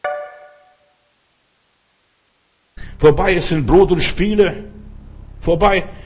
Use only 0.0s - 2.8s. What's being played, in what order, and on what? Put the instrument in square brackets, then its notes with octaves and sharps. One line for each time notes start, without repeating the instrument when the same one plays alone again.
[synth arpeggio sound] D5 F#5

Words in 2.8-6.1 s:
Vorbei sind Brot und Spiele. Vorbei